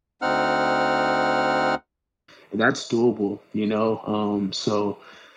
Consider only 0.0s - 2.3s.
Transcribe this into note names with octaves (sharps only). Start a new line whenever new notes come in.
D2 C4 D#4 F#5 F6